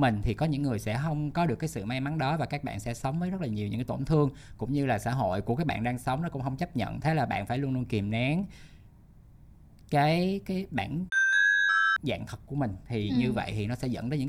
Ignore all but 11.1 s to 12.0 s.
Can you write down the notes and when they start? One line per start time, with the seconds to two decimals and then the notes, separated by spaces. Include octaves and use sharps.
11.12 G6
11.33 G#6
11.69 E6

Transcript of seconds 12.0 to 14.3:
dạng thật của mình. Thì Ừ. như vậy thì nó sẽ dẫn đến những